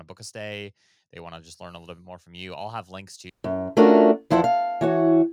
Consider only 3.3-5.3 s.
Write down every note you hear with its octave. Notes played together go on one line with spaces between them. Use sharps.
F#2
A3 C#4 D4 F4 F#4 A#4
E2 F3 E4 C5 F#5
F5
E3 F#4 C#5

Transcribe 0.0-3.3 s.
book a stay, they want to just learn a little bit more from you, I'll have links to